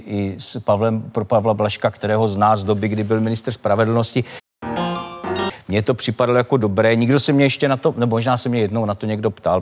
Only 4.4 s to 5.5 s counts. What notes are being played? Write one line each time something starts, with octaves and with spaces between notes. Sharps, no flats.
D#2 A#2
F3 G#5 C6
D6
F#2 F4 F#4
G3 A#5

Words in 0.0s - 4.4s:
i s Pavlem, pro Pavla Blaška, kterého z nás doby, kdy byl minister spravedlnosti.